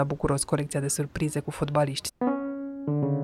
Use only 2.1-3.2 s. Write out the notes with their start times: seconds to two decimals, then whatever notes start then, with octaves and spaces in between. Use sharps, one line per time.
2.21 B3
2.27 C#4
2.88 D3
3.03 C#3